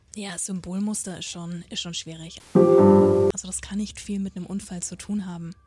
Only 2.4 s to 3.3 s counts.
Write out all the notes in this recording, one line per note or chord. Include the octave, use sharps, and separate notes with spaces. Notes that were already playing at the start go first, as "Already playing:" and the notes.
F3 G4
G2
G2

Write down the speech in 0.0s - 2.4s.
Ja, Symbolmuster ist schon, ist schon schwierig.